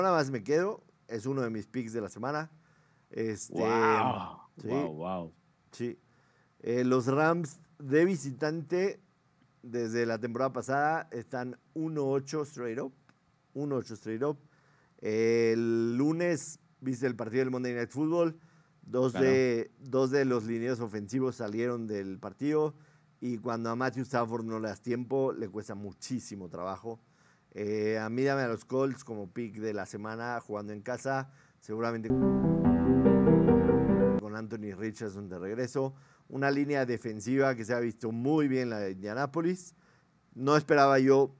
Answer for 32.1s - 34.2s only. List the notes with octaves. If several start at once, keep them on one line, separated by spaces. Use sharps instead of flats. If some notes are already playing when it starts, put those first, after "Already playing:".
Already playing: E2 C3
G3
E3
E2
C3
G3 A#4
E3 A#4
E2 A#4
C3 A#4
G3
B4